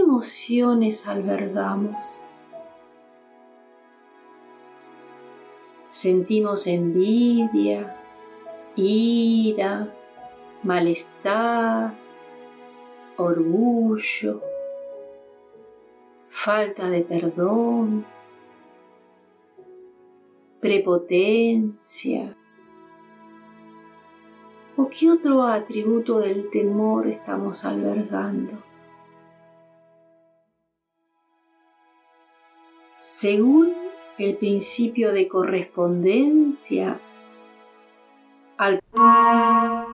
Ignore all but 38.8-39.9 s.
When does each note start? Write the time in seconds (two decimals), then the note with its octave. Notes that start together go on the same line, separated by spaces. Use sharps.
38.97 A#3 C#6